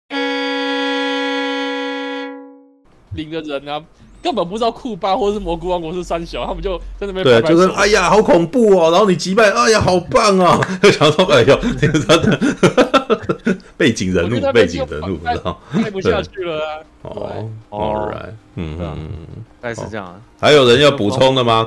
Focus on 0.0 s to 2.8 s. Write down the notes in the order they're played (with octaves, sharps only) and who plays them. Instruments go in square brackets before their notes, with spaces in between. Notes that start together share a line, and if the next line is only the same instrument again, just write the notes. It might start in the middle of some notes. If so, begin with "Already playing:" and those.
[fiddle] C#4 B4